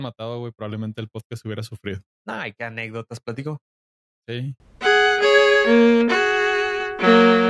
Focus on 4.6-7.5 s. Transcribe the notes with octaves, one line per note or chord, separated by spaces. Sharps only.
G#4 F#5
G#4 C#5
A#3
F#4 G#4
F#3 A#3